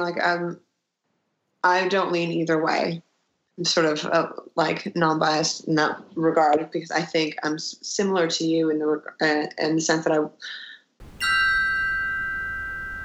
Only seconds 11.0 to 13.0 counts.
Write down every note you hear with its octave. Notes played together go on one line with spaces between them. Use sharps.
E6 F6 G6 B6 F7